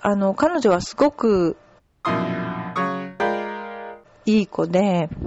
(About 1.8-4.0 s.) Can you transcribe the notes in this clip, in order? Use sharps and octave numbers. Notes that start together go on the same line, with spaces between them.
A#1 F#2 B2 E4 C6 D#6
C#3 F#3 C#5 C#6 D#6
G#3 F4 A#4 D5 G5 B5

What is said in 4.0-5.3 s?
いい子で、